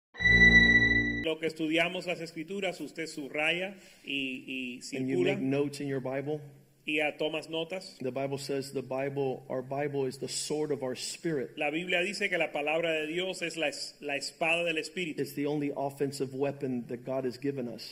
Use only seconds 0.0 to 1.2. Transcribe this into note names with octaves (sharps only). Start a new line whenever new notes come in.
A#1 B6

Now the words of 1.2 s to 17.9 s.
lo que estudiamos las escrituras, usted subraya y, y and you make notes in your Bible, y tomas notas. The Bible says the Bible, our Bible is the sword of our spirit. La Biblia dice que la palabra de Dios es la, la espada del Espíritu. It's the only offensive weapon that God has given us.